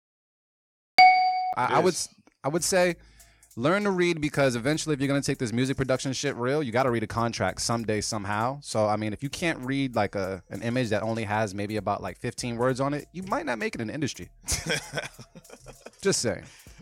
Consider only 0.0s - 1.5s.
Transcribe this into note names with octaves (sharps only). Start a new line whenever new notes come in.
F#5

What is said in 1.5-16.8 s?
I, I would i would say learn to read because eventually if you're going to take this music production shit real you got to read a contract someday somehow. So i mean if you can't read like a an image that only has maybe about like 15 words on it you might not make it in the industry. Just saying.